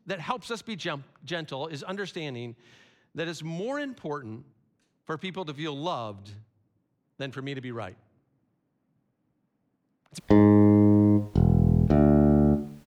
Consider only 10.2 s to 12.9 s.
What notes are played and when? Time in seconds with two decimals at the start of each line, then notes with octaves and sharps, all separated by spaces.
10.30 G#2
11.35 E1
11.90 D2